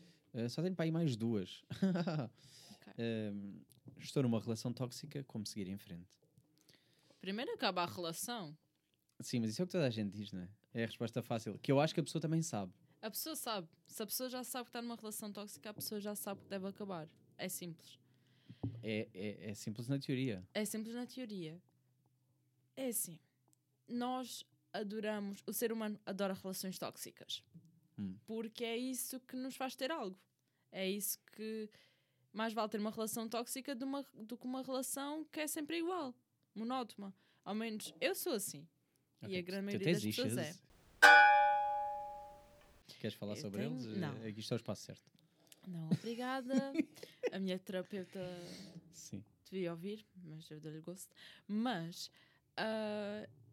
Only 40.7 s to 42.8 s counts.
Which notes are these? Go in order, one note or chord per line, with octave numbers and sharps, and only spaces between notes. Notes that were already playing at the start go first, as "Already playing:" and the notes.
D5 G#5 F#6 G6